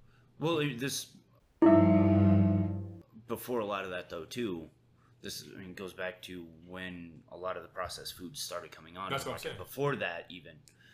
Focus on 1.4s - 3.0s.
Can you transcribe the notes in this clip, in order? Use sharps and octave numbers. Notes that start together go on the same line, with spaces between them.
G2 F3 D#4 E4 E5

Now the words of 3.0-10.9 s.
before a lot of that though too. This I mean, goes back to when a lot of the processed foods started coming on. That's what I'm saying. Before that, even,